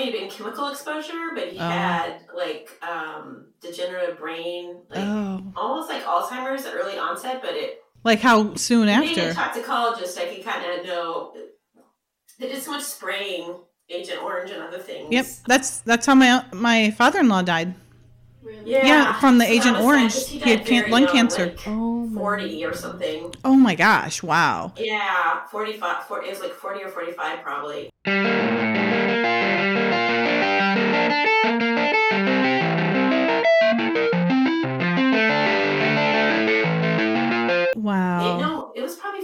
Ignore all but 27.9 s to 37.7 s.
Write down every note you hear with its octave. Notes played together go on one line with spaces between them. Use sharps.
G3
A#3
A2
A2
G3
A#3
A#3
F4
G3
G3
A#3
F4
A#3
D4
G4
G3
A#3
D4
D4
A4
A#3
A#3
D4
A4
G3
C4
G4
E3
G3
C4
E4
A#4
E5
A#3
E4
A#4
F3
C4
E4
C3
F3
C4
A3
D4
G4
D3
A3
D4
A3
E4
A4
E3
A3
E4
A#3
F4
C5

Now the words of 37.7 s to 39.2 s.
Wow. It, no, it was probably